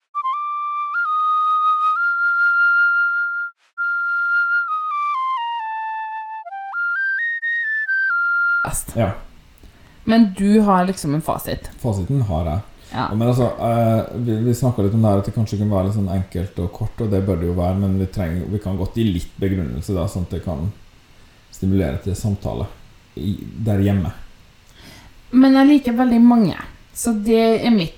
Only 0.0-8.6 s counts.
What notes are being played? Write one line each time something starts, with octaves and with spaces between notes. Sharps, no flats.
D6
C6
D6
F6
D#6
F6
F6
D#6
D6
C6
A#5
A5
F5
G5
F6
G6
A#6
A#6
A6
G6
F6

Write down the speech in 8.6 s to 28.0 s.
best. Ja, Men du har liksom en fasit. fasiten har jeg. Ja. Men altså, eh, vi, vi snakka litt om det her at det kanskje kan være litt sånn enkelt og kort, og det bør det jo være, men vi, trenger, vi kan godt gi litt begrunnelse, da, sånn at det kan stimulere til samtale i, der hjemme. Men jeg liker veldig mange, så det er mitt